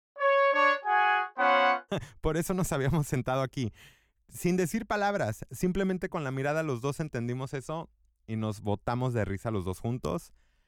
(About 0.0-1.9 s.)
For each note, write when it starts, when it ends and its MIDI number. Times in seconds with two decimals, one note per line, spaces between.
0.18 0.51 73
0.53 0.72 62
0.53 0.72 73
0.85 1.23 66
0.85 1.23 68
0.85 1.23 78
0.85 1.23 80
1.38 1.74 59
1.38 1.74 61
1.38 1.74 65
1.38 1.74 72
1.38 1.74 73
1.38 1.74 78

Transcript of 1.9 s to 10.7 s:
por eso nos habíamos sentado aquí. Sin decir palabras, simplemente con la mirada los dos entendimos eso y nos botamos de risa los dos juntos.